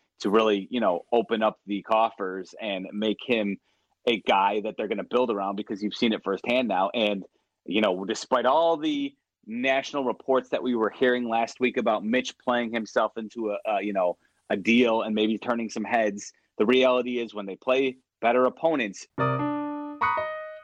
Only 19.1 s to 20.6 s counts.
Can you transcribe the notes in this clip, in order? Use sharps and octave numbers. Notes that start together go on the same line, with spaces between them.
C3 A#4 D5 D#6
D4
A#5 B5 C#6 D#6 F#6 C#7
D#5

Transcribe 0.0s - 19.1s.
to really, you know, open up the coffers and make him a guy that they're going to build around because you've seen it firsthand now. And you know, despite all the national reports that we were hearing last week about Mitch playing himself into a, a you know a deal and maybe turning some heads, the reality is when they play better opponents,